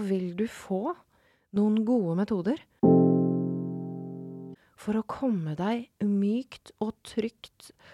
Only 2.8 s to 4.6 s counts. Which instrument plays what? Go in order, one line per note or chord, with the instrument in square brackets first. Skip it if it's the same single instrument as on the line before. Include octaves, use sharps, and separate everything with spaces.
[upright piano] C3 F3 C4 D#4 A4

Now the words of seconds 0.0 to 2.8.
vil du få noen gode metoder